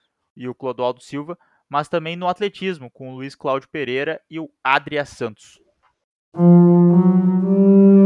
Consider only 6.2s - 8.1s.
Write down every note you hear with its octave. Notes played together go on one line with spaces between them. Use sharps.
F3
F#3
G3